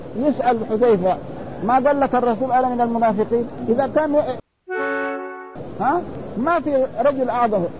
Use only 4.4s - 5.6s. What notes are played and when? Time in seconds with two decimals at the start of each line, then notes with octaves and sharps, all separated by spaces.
4.70 F#4
4.73 A4
4.77 C#4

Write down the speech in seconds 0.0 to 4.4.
يسأل حذيفة ما قال لك الرسول أنا من المنافقين؟ إذا كان